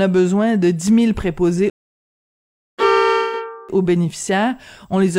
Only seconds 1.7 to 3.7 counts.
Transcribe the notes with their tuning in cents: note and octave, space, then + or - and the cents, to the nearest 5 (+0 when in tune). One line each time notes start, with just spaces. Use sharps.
G4 +5 A#4 -40